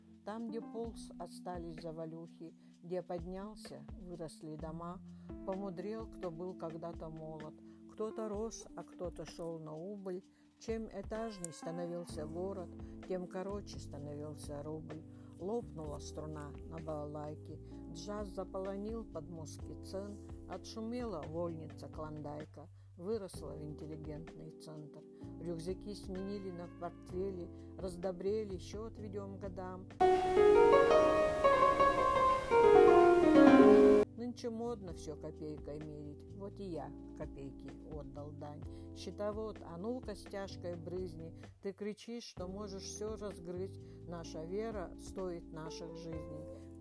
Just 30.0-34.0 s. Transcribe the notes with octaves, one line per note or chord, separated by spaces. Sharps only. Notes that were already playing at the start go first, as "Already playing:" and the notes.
F#4
G#4
A#4
C#5
D#5
C#5
C5
C#5
C#5
C5
C5
A#4
G#4
F#4
F4
D#4
C#4
C4
G#3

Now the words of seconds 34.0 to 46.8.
Нынче модно все копейкой мерить, вот и я копейки отдал дань. Счетовод, а ну-ка стяжкой брызни, ты кричишь, что можешь все разгрызть. Наша вера стоит наших жизней.